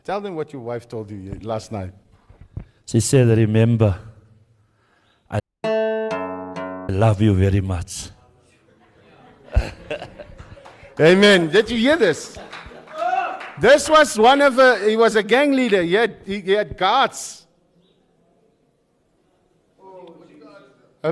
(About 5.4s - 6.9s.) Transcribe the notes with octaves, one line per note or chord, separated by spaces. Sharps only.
A3
F#2
F#2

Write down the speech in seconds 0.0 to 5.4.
tell them what your wife told you last night. She said, Remember, I